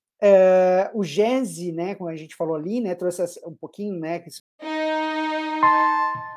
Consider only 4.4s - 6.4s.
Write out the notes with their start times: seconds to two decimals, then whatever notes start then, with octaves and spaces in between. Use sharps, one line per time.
4.64 D#4
5.63 A5 C6